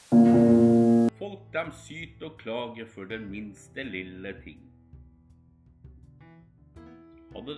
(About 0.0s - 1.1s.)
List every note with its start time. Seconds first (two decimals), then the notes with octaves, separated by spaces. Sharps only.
0.12 A#2
0.34 A#2